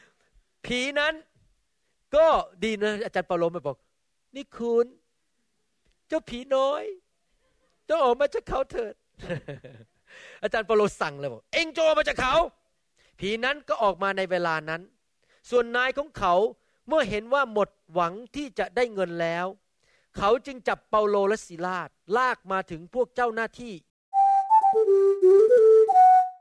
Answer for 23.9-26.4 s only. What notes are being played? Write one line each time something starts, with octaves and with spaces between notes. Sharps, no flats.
G5
A5
G5
A4
G4
F#4
G4
A4
B4
A4
G5
F#5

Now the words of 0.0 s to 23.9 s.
ผีนั้นก็ดีนะอาจารย์เปาโลมาบอกนี่คุณเจ้าผีน้อยจงออกมาจากเขาเถิดอาจารย์เปโลสั่งเลยบอกเอ็งจงออกมาจากเขาผีนั้นก็ออกมาในเวลานั้นส่วนนายของเขาเมื่อเห็นว่าหมดหวังที่จะได้เงินแล้วเขาจึงจับเปาโลและศิลาดลากมาถึงพวกเจ้าหน้าที่